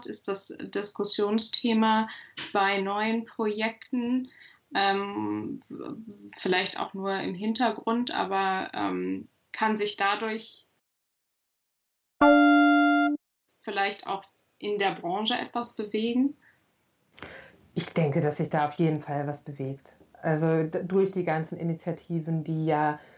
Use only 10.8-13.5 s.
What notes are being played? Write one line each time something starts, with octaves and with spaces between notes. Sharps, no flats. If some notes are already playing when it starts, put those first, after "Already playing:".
D4 F5